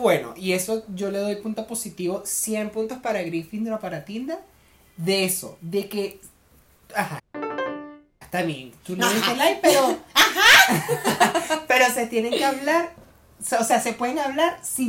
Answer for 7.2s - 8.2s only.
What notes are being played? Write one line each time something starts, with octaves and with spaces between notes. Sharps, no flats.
D4
A4
D4
C5
D4